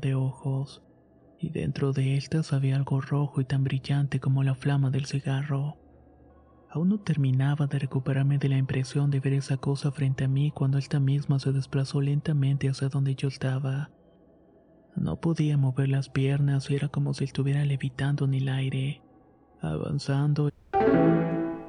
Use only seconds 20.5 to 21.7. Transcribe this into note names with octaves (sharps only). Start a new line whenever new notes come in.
G4
A3
C#4
E3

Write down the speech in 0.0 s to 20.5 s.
de ojos, y dentro de estas había algo rojo y tan brillante como la flama del cigarro. Aún no terminaba de recuperarme de la impresión de ver esa cosa frente a mí cuando esta misma se desplazó lentamente hacia donde yo estaba. No podía mover las piernas y era como si estuviera levitando en el aire, avanzando